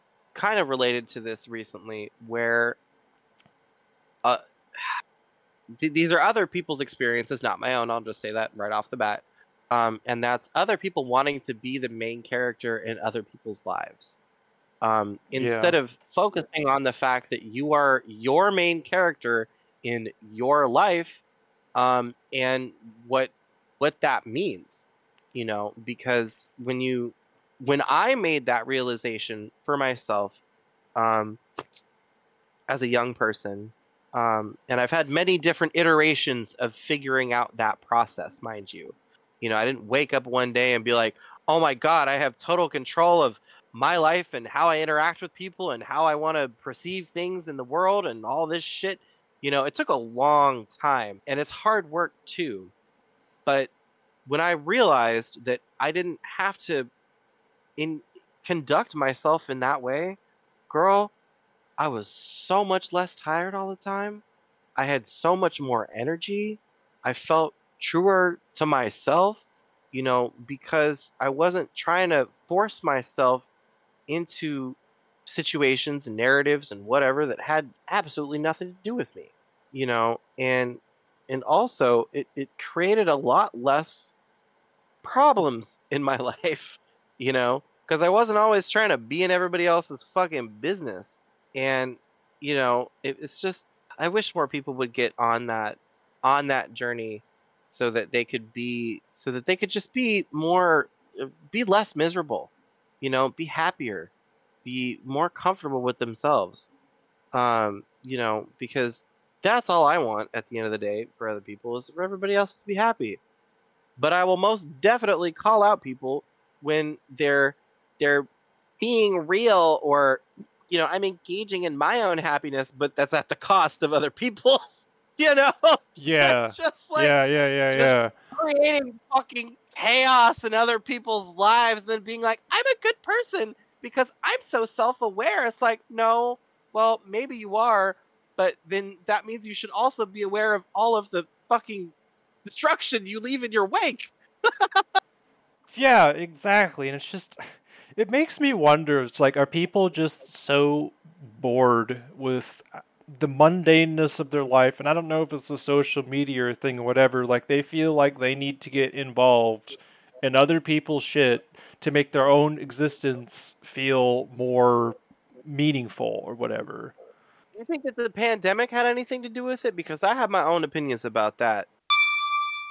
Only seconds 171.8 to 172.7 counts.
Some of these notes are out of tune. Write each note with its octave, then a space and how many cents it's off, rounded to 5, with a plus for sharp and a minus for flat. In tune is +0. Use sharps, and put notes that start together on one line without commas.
D6 +0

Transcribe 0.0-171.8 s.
kind of related to this recently where uh, th- these are other people's experiences, not my own. I'll just say that right off the bat. Um, and that's other people wanting to be the main character in other people's lives. Um, instead of focusing on the fact that you are your main character in your life um, and what what that means, you know, because when you when I made that realization for myself um, as a young person, um, and I've had many different iterations of figuring out that process, mind you. You know, I didn't wake up one day and be like, oh my God, I have total control of my life and how I interact with people and how I want to perceive things in the world and all this shit. You know, it took a long time and it's hard work too. But when I realized that I didn't have to in conduct myself in that way, girl, I was so much less tired all the time. I had so much more energy. I felt truer to myself, you know, because I wasn't trying to force myself into situations and narratives and whatever that had absolutely nothing to do with me, you know, and and also it, it created a lot less problems in my life, you know, because I wasn't always trying to be in everybody else's fucking business. And, you know, it, it's just I wish more people would get on that on that journey so that they could be so that they could just be more uh, be less miserable, you know, be happier, be more comfortable with themselves. Um, you know, because that's all I want at the end of the day for other people is for everybody else to be happy. But I will most definitely call out people when they're they're being real or you know, I'm engaging in my own happiness, but that's at the cost of other people's. You know, Yeah. Just like yeah, yeah, yeah, yeah. creating fucking chaos in other people's lives, and then being like, I'm a good person because I'm so self-aware. It's like, no, well, maybe you are, but then that means you should also be aware of all of the fucking destruction you leave in your wake. Yeah, exactly. And it's just it makes me wonder, it's like are people just so bored with uh, the mundaneness of their life and I don't know if it's a social media thing or whatever, like they feel like they need to get involved in other people's shit to make their own existence feel more meaningful or whatever. You think that the pandemic had anything to do with it? Because I have my own opinions about that.